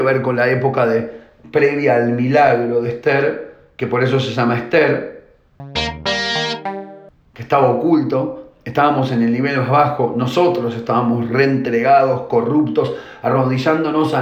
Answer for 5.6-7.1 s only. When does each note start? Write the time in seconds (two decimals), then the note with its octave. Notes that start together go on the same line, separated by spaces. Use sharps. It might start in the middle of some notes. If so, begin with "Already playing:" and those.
Already playing: C#3
5.76 D#2 A#3
6.05 G3 A#3
6.35 D#3
6.65 G3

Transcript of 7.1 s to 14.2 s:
que estaba oculto, estábamos en el nivel más bajo, nosotros estábamos reentregados, corruptos, arrodillándonos a